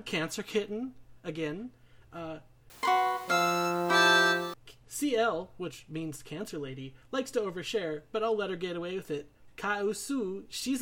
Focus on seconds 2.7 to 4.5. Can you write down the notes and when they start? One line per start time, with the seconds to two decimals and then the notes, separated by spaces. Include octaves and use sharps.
2.83 F#4 B4 C6
3.30 F3 F5 E6
3.90 E4 G4 A5 E6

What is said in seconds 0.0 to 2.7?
Cancer Kitten again. Uh,